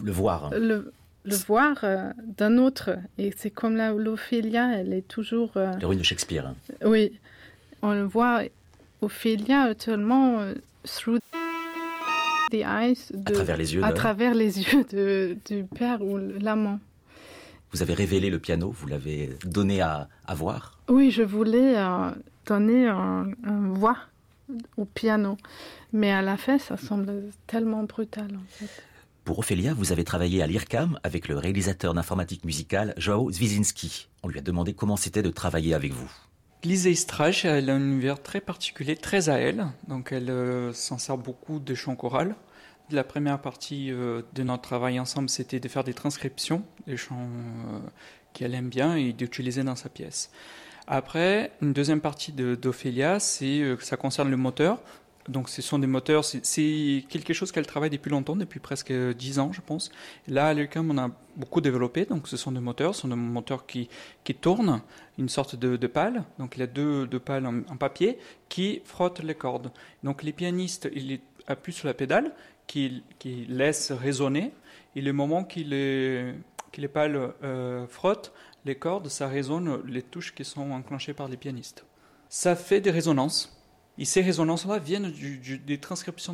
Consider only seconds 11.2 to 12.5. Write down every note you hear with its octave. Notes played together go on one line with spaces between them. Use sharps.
E4
E4
A#5 D#6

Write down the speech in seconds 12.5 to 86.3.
the eyes. De, à travers les yeux. À de... travers les yeux de, du père ou l'amant. Vous avez révélé le piano, vous l'avez donné à, à, voir Oui, je voulais euh, donner un, un voix au piano. Mais à la fin, ça semble tellement brutal, en fait. Pour Ophélia, vous avez travaillé à l'IRCAM avec le réalisateur d'informatique musicale Joao Zwizinski. On lui a demandé comment c'était de travailler avec vous. Lise Istrach, elle a un univers très particulier, très à elle. Donc elle euh, s'en sert beaucoup de chants chorales. La première partie euh, de notre travail ensemble, c'était de faire des transcriptions des chants euh, qu'elle aime bien et d'utiliser dans sa pièce. Après, une deuxième partie d'Ophélia, c'est ça concerne le moteur. Donc ce sont des moteurs, c'est quelque chose qu'elle travaille depuis longtemps, depuis presque dix ans, je pense. Là, à l'UQAM, on a beaucoup développé, donc ce sont des moteurs, ce sont des moteurs qui, qui tournent, une sorte de, de donc il y a deux, deux pales en, papier, qui frottent les cordes. Donc les pianistes, ils appuient sur la pédale, qui, qui laisse résonner, et le moment qu'il les, que les pales euh, frottent les cordes, ça résonne les touches qui sont enclenchées par les pianistes. Ça fait des résonances. Et ces résonances-là viennent du, du, des transcriptions